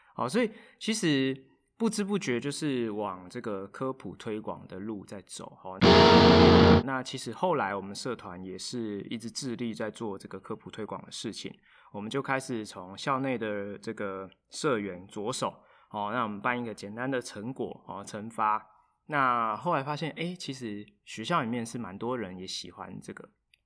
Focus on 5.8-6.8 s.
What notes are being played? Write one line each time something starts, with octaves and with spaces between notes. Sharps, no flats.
F2 A#3 E4 F4 G#4 A#5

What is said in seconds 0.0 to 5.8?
好，所以其实。不知不觉就是往这个科普推广的路在走，好。